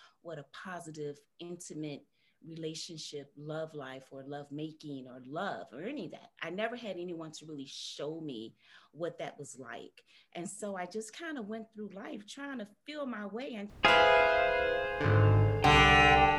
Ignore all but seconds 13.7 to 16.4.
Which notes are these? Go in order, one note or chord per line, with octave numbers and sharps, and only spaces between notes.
E4 G#4 B4 C5 F5
G#1 D3
C2 D3 G5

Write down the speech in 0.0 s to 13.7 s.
what a positive, intimate relationship, love life, or love making, or love, or any of that. I never had anyone to really show me what that was like. And so I just kind of went through life trying to feel my way and